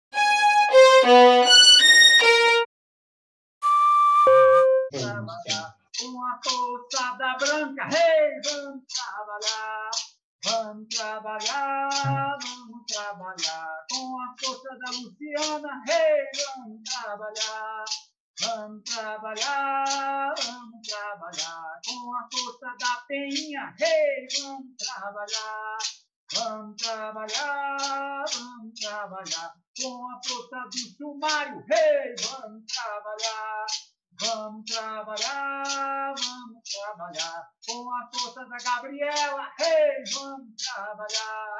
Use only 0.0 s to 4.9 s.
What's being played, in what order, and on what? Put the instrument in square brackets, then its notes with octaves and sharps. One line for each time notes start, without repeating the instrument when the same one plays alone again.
[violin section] G#5
C5
B3
F#6
A#6
A#4
[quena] D6
[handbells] C5